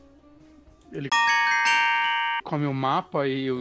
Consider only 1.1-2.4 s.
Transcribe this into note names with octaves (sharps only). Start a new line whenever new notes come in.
A#5 D6 A#6 D#7
G#6 A#6 C#7 F#7
G6 C7
A#5 G6 C#7 D7 F7 G7
F#7